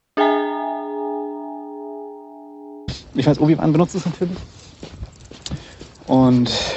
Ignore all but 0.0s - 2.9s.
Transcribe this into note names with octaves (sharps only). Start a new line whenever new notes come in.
D4 G#4 E5 G5 G#5 A#5